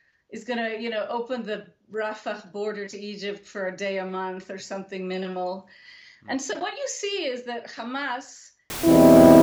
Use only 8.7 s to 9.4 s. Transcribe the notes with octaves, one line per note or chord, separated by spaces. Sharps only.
E2 B2 G3 C4 E4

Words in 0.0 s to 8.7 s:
is going to, you know, open the Rafah border to Egypt for a day a month or something minimal. And so what you see is that Hamas,